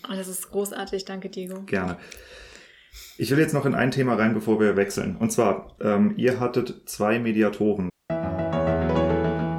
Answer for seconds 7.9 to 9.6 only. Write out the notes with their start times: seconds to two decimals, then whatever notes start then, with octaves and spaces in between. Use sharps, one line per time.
8.10 E3 E5
8.23 F#2
8.38 E3 E5
8.53 E2 C#5
8.67 E2 E5
8.81 F#3
8.89 B4
8.95 E3 C#5
9.09 E3 A4
9.24 E3
9.39 E3